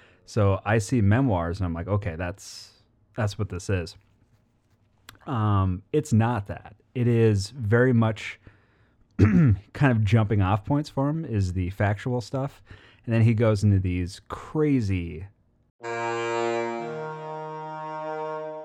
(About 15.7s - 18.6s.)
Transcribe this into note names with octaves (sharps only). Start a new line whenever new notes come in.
A#2
D#3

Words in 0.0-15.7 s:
So I see memoirs and I'm like, okay, that's that's what this is. Um, it's not that. It is very much kind of jumping off points for him is the factual stuff. And then he goes into these crazy,